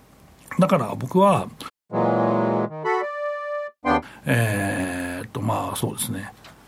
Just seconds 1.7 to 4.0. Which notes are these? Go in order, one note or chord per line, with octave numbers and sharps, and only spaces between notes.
A#2 E3 F#3 G#3
D#3
F#4 A4 B5
D5
D#2 C#3 B3 D4 G5 C6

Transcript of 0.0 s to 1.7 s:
だから僕は、